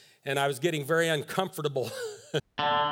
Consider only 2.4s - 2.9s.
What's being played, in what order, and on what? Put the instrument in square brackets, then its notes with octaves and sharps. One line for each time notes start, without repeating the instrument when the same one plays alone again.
[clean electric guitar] D3